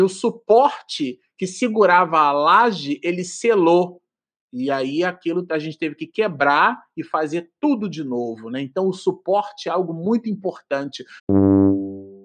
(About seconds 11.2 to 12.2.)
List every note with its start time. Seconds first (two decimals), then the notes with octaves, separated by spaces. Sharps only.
11.29 G2